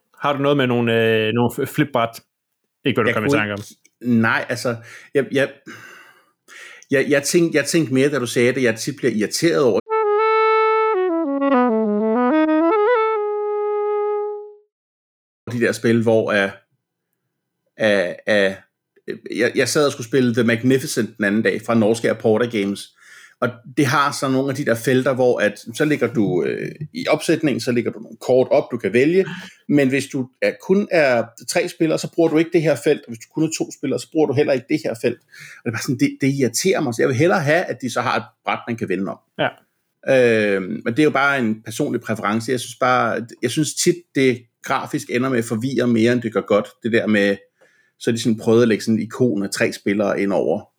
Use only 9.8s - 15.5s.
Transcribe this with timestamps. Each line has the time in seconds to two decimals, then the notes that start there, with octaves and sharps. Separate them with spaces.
9.89 A4
10.04 G#4
10.19 A4
10.94 F#4
11.10 E4
11.25 C#4
11.40 C#4
11.50 C#4
11.54 B3
11.69 A3
11.85 G#3
12.00 A3
12.16 B3
12.31 D#4
12.46 D#4
12.61 E4
12.71 A4
12.76 G#4
12.88 B4
12.96 A4
13.16 G#4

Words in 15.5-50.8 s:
de der spil, hvor af, af, af jeg, jeg sad og skulle spille The Magnificent den anden dag fra Norske Porter Games, og det har så nogle af de der felter, hvor at, så ligger du øh, i opsætningen, så ligger du nogle kort op, du kan vælge, men hvis du er, kun er tre spillere, så bruger du ikke det her felt, og hvis du kun er to spillere, så bruger du heller ikke det her felt. Og det er bare sådan, det, det irriterer mig, så jeg vil hellere have, at de så har et bræt, man kan vende om. Ja. Øh, men det er jo bare en personlig præference. Jeg synes bare, jeg synes tit, det grafisk ender med at forvirre mere, end det gør godt. Det der med, så de sådan prøvet at lægge sådan en ikon af tre spillere ind over.